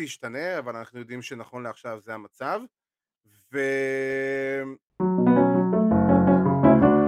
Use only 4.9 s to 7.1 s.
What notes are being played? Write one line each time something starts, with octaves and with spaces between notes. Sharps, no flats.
F#3
B2
B3
F#3 C#4
F#3
A3
F#1
F#2 C#4
F#2 C#4
C#3
D2 C#4 E4
D2 D4 F#4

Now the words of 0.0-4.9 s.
ישתנה, אבל אנחנו יודעים שנכון לעכשיו זה המצב. ו...